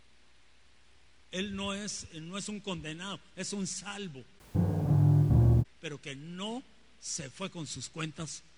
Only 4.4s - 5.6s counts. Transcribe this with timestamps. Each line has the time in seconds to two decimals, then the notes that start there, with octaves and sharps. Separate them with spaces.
4.55 G2 D#3 F3
4.86 G#2 D3
5.29 D2 A#2 D#3 F3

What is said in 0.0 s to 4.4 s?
Él no es, no es un condenado, es un salvo,